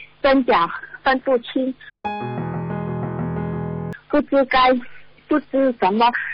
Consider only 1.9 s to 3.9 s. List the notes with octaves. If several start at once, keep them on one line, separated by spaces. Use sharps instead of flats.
G#3 G#5
B2
E2
E2
G#3
B2
E2
E2
G#3
B2